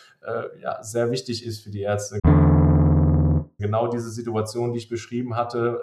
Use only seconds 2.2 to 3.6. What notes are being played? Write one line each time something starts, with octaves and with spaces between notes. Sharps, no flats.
E2 D3